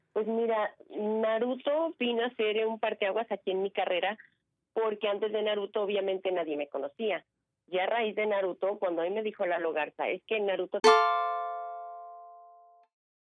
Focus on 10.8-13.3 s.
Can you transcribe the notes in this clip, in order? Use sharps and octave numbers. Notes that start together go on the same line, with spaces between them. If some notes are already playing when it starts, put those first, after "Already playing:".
A4 C5 F5 D6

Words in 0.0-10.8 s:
Pues mira, Naruto vino a ser un parteaguas aquí en mi carrera, porque antes de Naruto obviamente nadie me conocía. Ya a raíz de Naruto, cuando a mí me dijo la Logarza, es que Naruto